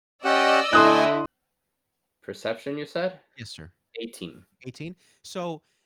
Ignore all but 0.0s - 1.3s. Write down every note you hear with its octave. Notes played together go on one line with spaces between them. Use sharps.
C#4 G4 D5 D#5 F#5 E6
D3 A3 E4 G#5 C6 D#6 F#6